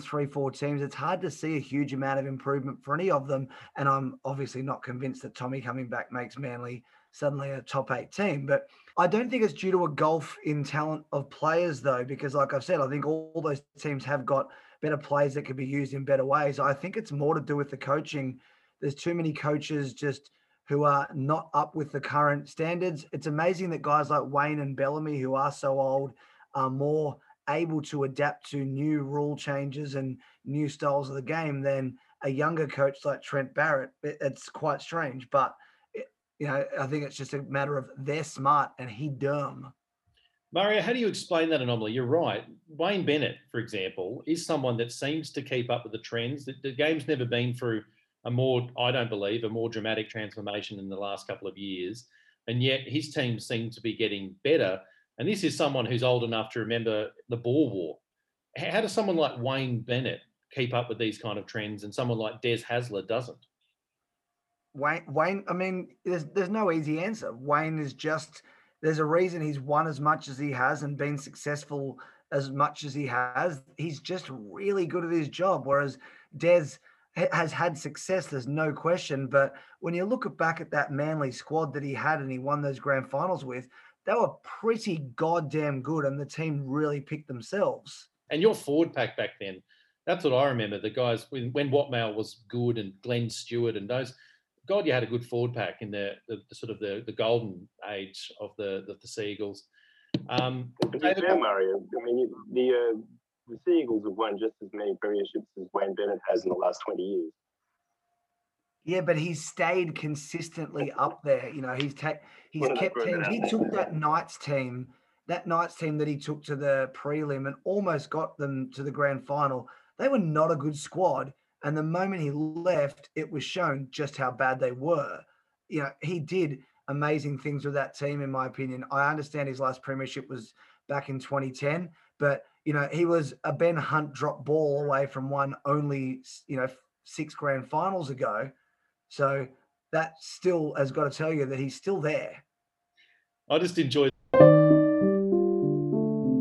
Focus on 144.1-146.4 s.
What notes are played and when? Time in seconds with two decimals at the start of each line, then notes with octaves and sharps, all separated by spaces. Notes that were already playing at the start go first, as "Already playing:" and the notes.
144.34 C5
144.40 D#3 D5
144.70 D#4
145.01 G3
145.32 F4
145.62 D3
145.92 A3
146.23 C3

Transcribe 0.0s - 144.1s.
three four teams. It's hard to see a huge amount of improvement for any of them. And I'm obviously not convinced that Tommy coming back makes Manly suddenly a top eight team. But I don't think it's due to a golf in talent of players though, because like I've said, I think all those teams have got better players that could be used in better ways. I think it's more to do with the coaching. There's too many coaches just who are not up with the current standards. It's amazing that guys like Wayne and Bellamy, who are so old, are more able to adapt to new rule changes and new styles of the game than a younger coach like Trent Barrett. It's quite strange, but you know, I think it's just a matter of they're smart and he dumb. Mario, how do you explain that anomaly? You're right. Wayne Bennett, for example, is someone that seems to keep up with the trends. The, the game's never been through a more, I don't believe, a more dramatic transformation in the last couple of years. And yet his team seem to be getting better. And this is someone who's old enough to remember the Boer War. How does someone like Wayne Bennett keep up with these kind of trends and someone like Des Hasler doesn't? Wayne, Wayne, I mean, there's there's no easy answer. Wayne is just– there's a reason he's won as much as he has and been successful as much as he has. He's just really good at his job. Whereas Des has had success, there's no question. But when you look back at that Manly squad that he had and he won those grand finals with, they were pretty goddamn good, and the team really picked themselves. And your forward pack back then, that's what I remember. The guys when, when Watmough was good and Glenn Stewart and those God, you had a good forward pack in the, the, the sort of the, the golden age of the the, the Seagulls. Um, but David, fair, Mario, I mean, the uh, the Seagulls have won just as many premierships as Wayne Bennett has in the last twenty years. Yeah, but he's stayed consistently up there. You know, he's ta- he's kept teams. He took that Knights team, that Knights team that he took to the prelim and almost got them to the grand final. They were not a good squad, and the moment he left, it was shown just how bad they were. You know, he did amazing things with that team, in my opinion. I understand his last premiership was back in 2010, but you know, he was a Ben Hunt drop ball away from one only, you know, six grand finals ago. So that still has got to tell you that he's still there. I just enjoy